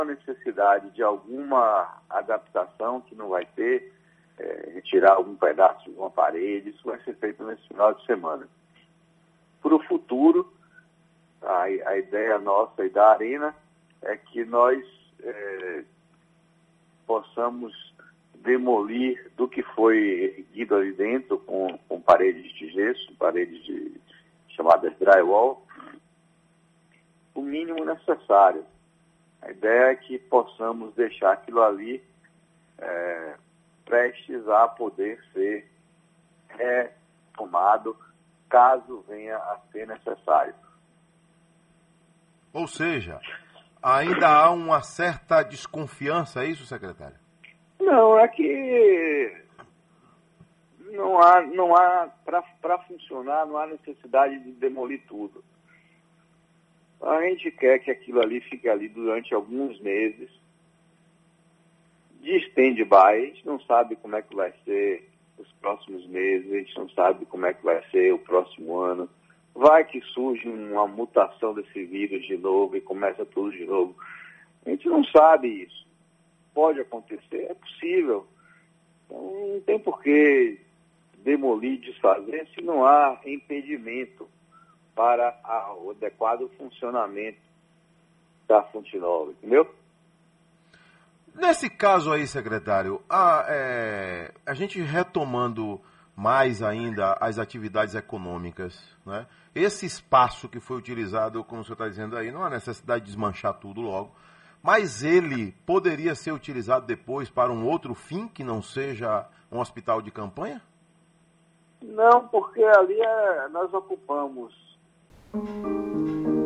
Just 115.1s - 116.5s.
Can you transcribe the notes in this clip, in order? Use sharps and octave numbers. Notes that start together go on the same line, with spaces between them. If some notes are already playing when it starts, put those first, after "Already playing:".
G#3
D#4 G4
D#3
A#3 D#4 G4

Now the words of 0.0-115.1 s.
necessidade de alguma adaptação que não vai ter, é, retirar algum pedaço de uma parede, isso vai ser feito nesse final de semana. Para o futuro, a, a, ideia nossa e da Arena é que nós é, possamos demolir do que foi erguido ali dentro com, com paredes de gesso, paredes de, chamadas drywall, o mínimo necessário. A ideia é que possamos deixar aquilo ali é, prestes a poder ser retomado caso venha a ser necessário. Ou seja, ainda há uma certa desconfiança, é isso, secretário? Não, é que não há, não há para funcionar, não há necessidade de demolir tudo. A gente quer que aquilo ali fique ali durante alguns meses de stand-by. A gente não sabe como é que vai ser os próximos meses, a gente não sabe como é que vai ser o próximo ano. Vai que surge uma mutação desse vírus de novo e começa tudo de novo. A gente não sabe isso. Pode acontecer, é possível. Então, não tem por que demolir, desfazer, se não há impedimento para o adequado funcionamento da fonte nova, entendeu? Nesse caso aí, secretário, a, é, a gente retomando mais ainda as atividades econômicas, né? esse espaço que foi utilizado, como o senhor está dizendo aí, não há necessidade de desmanchar tudo logo, mas ele poderia ser utilizado depois para um outro fim que não seja um hospital de campanha? Não, porque ali é, nós ocupamos